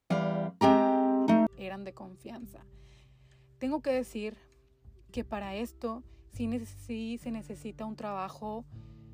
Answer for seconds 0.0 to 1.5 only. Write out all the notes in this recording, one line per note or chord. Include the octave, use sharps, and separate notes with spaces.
E2 G3 F5
G#3 C4 G4 A#5
A3 D#4